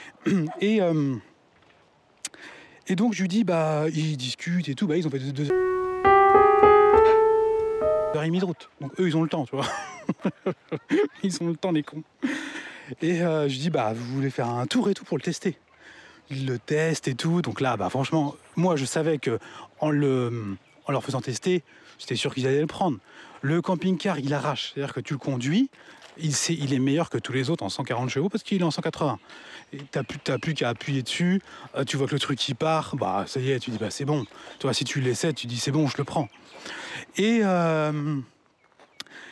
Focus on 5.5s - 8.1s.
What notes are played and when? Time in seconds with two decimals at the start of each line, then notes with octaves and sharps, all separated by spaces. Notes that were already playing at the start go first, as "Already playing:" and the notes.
Already playing: F#4
6.05 G4
6.35 G#4
6.63 G#4
6.93 A4
7.81 D#5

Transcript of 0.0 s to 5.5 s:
Et et donc je lui dis, bah, ils discutent et tout, bah, ils ont fait deux